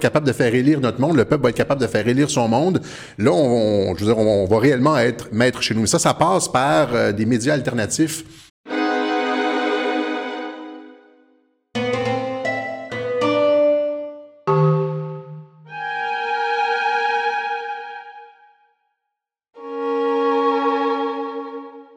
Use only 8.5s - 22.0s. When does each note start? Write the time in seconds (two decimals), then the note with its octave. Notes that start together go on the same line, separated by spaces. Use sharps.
8.68 C4 D#4 G#4 B4 F#5
11.75 B3
11.93 C4
12.05 C4
12.45 E5
12.92 B3
13.21 D4
14.47 D#3 G4 A5
15.68 A#4 G5 G#5
19.60 C#4 A#4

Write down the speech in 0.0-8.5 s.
capable de faire élire notre monde, le peuple va être capable de faire élire son monde. Là, on, je veux dire, on, va réellement être maître chez nous. Ça, ça passe par des médias alternatifs